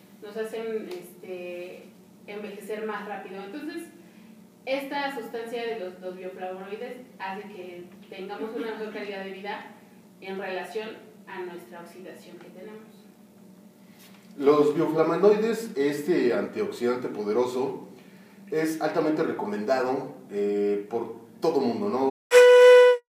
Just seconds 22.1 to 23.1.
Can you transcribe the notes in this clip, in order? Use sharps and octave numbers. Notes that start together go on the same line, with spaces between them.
B4